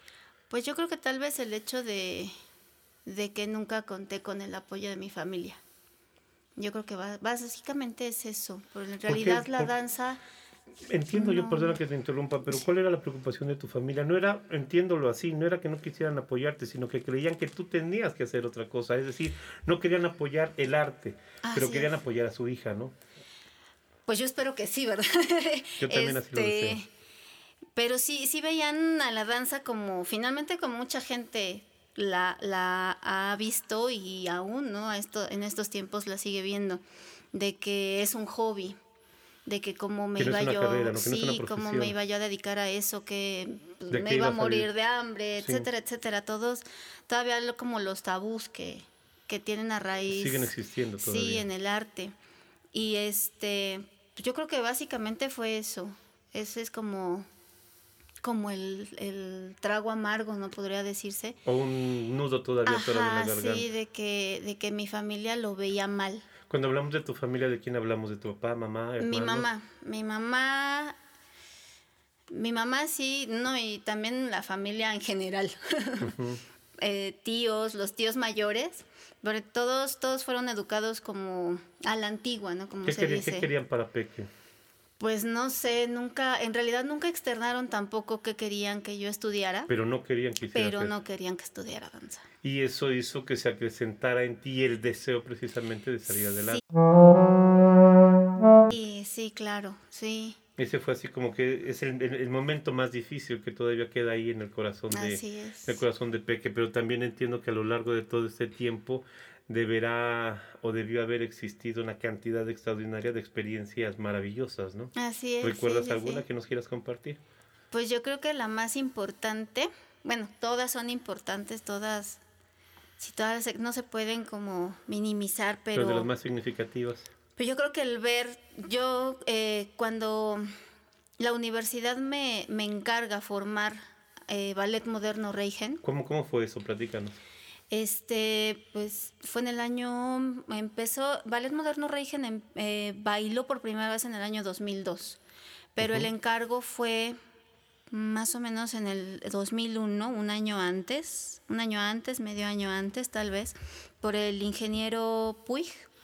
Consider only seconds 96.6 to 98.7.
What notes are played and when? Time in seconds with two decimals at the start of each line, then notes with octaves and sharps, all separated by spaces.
96.72 E3
96.92 F3
97.13 F#3
98.39 A3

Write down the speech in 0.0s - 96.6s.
Pues yo creo que tal vez el hecho de, que nunca conté con el apoyo de mi familia. Yo creo que básicamente es eso. Pero en realidad la danza... Entiendo yo, perdona que te interrumpa, pero ¿cuál era la preocupación de tu familia? No era, entiéndolo así, no era que no quisieran apoyarte, sino que creían que tú tenías que hacer otra cosa. Es decir, no querían apoyar el arte, pero querían apoyar a su hija, ¿no? Pues yo espero que sí, ¿verdad? Yo también así lo deseo. Pero sí, sí veían a la danza como, finalmente como mucha gente la, la ha visto y aún, ¿no? A esto, en estos tiempos la sigue viendo, de que es un hobby, de que como me iba yo, sí, cómo me iba yo a dedicar a eso, que pues, me iba a morir de hambre, etcétera, etcétera. Todos, todavía como los tabús que, que tienen a raíz. Siguen existiendo todavía. Sí, en el arte. Y este, yo creo que básicamente fue eso. Ese es como como el, el, trago amargo, no podría decirse. O un nudo todavía Ajá, la garganta. Sí, de que, de que mi familia lo veía mal. Cuando hablamos de tu familia, ¿de quién hablamos? ¿De tu papá, mamá, hermanos? Mi mamá, mi mamá, mi mamá sí, no, y también la familia en general. Eh, tíos, los tíos mayores, pero todos, todos fueron educados como a la antigua, ¿no? Como ¿Qué, se querían, dice. ¿Qué querían para Peque? Pues no sé, nunca, en realidad nunca externaron tampoco que querían que yo estudiara. Pero no querían que Pero hacer. no querían que estudiara danza. Y eso hizo que se acrecentara en ti el deseo precisamente de salir adelante.